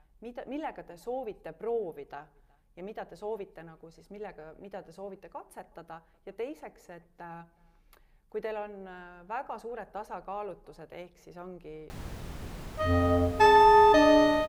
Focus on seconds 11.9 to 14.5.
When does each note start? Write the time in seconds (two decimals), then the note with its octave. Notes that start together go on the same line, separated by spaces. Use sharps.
12.79 F2 D#5
13.40 G#4 A5
13.94 D4 D#5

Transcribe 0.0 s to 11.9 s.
mida, millega te soovite proovida ja mida te soovite nagu siis, millega, mida te soovite katsetada ja teiseks, et äh, kui teil on äh, väga suured tasakaalutused, ehk siis ongi